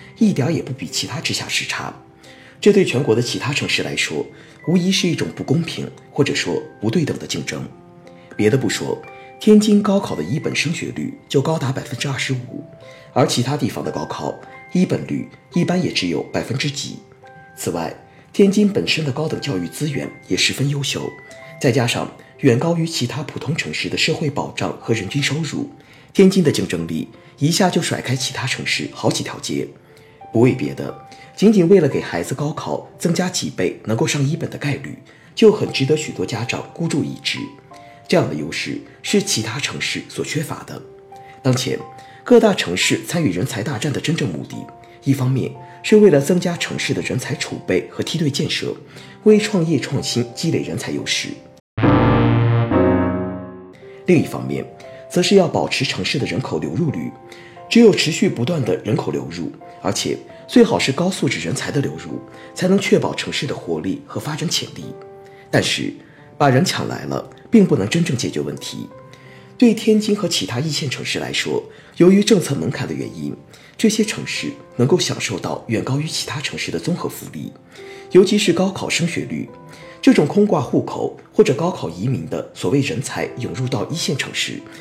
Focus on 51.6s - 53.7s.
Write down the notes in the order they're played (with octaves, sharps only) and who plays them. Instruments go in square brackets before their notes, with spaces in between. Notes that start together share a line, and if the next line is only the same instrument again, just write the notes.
[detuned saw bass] A2
[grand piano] F#1 F#2 D#3 G3 D4 [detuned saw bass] A#2
[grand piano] F#2 F#3 C4 D#4 F#4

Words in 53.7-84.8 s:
另一方面，则是要保持城市的人口流入率。只有持续不断的人口流入，而且最好是高素质人才的流入，才能确保城市的活力和发展潜力。但是，把人抢来了，并不能真正解决问题。对天津和其他一线城市来说，由于政策门槛的原因，这些城市能够享受到远高于其他城市的综合福利，尤其是高考升学率。这种空挂户口或者高考移民的所谓人才涌入到一线城市，